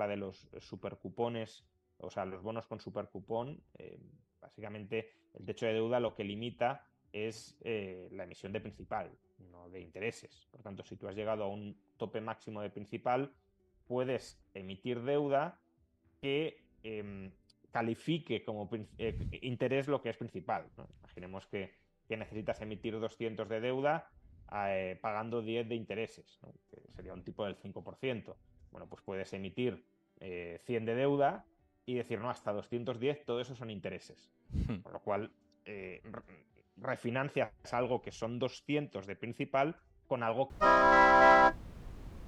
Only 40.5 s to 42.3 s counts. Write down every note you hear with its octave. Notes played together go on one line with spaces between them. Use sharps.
G3 C4 E4 D#5
E5
E5